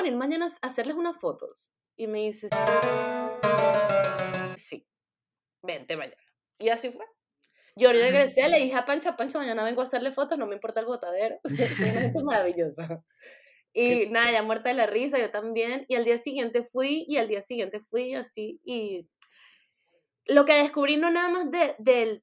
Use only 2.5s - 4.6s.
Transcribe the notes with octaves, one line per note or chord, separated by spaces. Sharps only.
G3 A3
G#3 A#3
A3 B3
G#3 A#3
G3 A3
G#3
G3
F#3
F#3
F#3